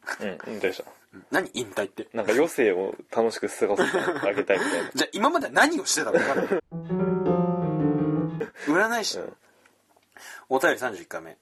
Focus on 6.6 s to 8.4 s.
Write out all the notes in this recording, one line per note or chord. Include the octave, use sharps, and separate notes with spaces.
E3
F#3
G3
F#3
F3
D#3
D3
D#3
E3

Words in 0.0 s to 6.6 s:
うんうんどうした何引退って？なんか余生を楽しく過ごしてあげたいみたいな。じゃあ今までは何をしてたのか